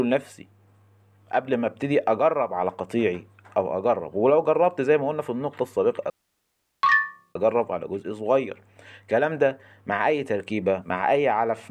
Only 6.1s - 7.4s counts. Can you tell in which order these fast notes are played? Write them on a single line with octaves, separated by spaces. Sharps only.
C#6 D6 A#6 A6